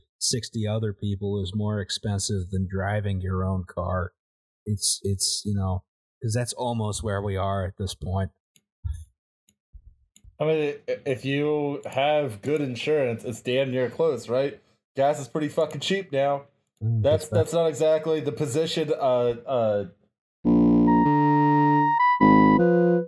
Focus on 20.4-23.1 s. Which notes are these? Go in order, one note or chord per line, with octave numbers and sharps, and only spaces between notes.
A#1
A#5
D3
B5
G#1 B5
F3 B4